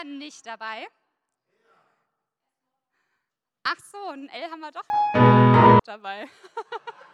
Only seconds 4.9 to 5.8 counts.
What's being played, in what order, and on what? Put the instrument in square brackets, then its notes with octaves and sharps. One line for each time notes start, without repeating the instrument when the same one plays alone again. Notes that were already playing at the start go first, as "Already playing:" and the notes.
Already playing: [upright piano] G#5
B2 G#3 B3
A#2 G#3 B3 A#5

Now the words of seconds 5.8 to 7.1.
dabei.